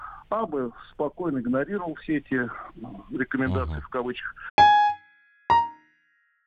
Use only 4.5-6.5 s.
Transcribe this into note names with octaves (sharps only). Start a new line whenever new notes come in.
G#5
A#5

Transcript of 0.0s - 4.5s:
Абы спокойно игнорировал все эти ну, рекомендации uh-huh. в кавычках.